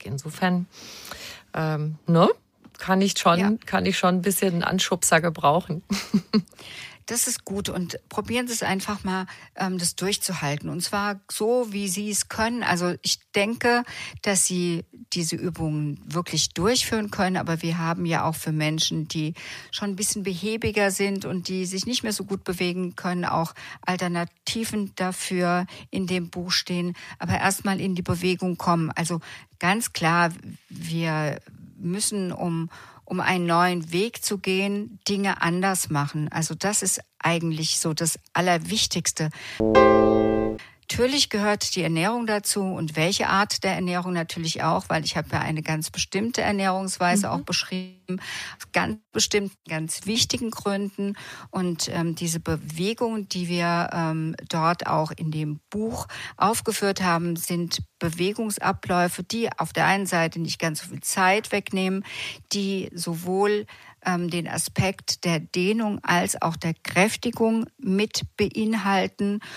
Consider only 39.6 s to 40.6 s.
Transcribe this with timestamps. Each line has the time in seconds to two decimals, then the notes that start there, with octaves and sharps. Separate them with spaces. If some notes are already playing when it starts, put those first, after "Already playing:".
Already playing: A2
39.75 G4 C5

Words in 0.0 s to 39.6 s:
Insofern, ähm, ne? Kann ich schon, ja. kann ich schon ein bisschen Anschubser gebrauchen. Das ist gut und probieren Sie es einfach mal, ähm, das durchzuhalten. Und zwar so, wie Sie es können. Also ich denke, dass Sie diese Übungen wirklich durchführen können. Aber wir haben ja auch für Menschen, die schon ein bisschen behäbiger sind und die sich nicht mehr so gut bewegen können, auch Alternativen dafür in dem Buch stehen. Aber erstmal in die Bewegung kommen. Also ganz klar, wir müssen um um einen neuen Weg zu gehen, Dinge anders machen. Also das ist eigentlich so das Allerwichtigste.